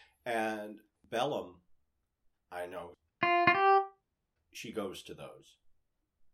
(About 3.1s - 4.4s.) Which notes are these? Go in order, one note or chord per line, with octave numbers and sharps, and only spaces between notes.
F4
F4
G4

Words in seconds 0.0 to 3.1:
And Bellum, I know